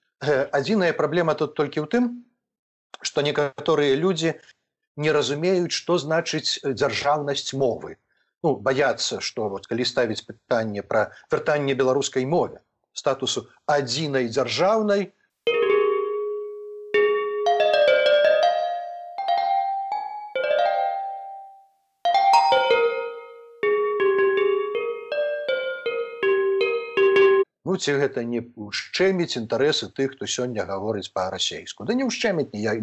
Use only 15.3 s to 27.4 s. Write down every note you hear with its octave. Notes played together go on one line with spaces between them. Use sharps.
A#4
G#4
G4
G#4
G#4
F5
D#5
D5
C5
D5
D#5
F5
G5
F5
G5
G#5
C5
D5
D#5
F5
G5
F5
G5
A#5
C5
A#4
G#4
G4
G4
G#4
A#4
D5
C5
A#4
G4
A#4
G4
G4